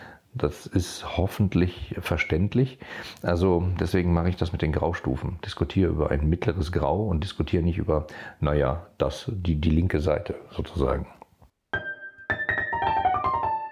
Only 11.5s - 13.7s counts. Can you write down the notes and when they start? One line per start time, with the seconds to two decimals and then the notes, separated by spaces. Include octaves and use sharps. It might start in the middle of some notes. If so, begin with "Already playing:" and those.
11.73 G6
12.30 A6
12.49 A#6
12.58 A6
12.73 A#5
12.82 G5
12.87 A5
12.97 G5
13.05 F#5
13.14 D6
13.24 C6
13.34 A#5
13.43 A5